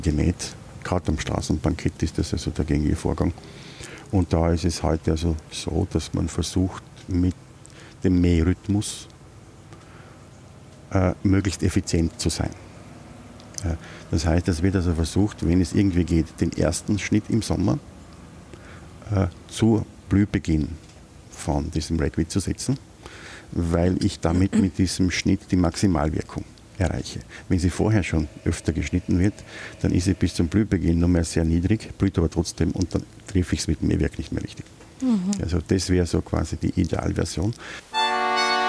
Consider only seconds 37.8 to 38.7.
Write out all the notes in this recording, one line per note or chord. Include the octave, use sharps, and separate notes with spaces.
A#3 D4 F#4 A5
F#5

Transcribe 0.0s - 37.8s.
gemäht. Gerade am Straßenbankett ist das also der gängige Vorgang. Und da ist es heute also so, dass man versucht, mit dem Mährhythmus äh, möglichst effizient zu sein. Äh, das heißt, es wird also versucht, wenn es irgendwie geht, den ersten Schnitt im Sommer äh, zu Blühbeginn von diesem Redweed zu setzen, weil ich damit mit diesem Schnitt die Maximalwirkung erreiche. Wenn sie vorher schon öfter geschnitten wird, dann ist sie bis zum Blühbeginn nur mehr sehr niedrig, blüht aber trotzdem und dann treffe ich es mit dem Mähwerk nicht mehr richtig. Mhm. Also das wäre so quasi die Idealversion.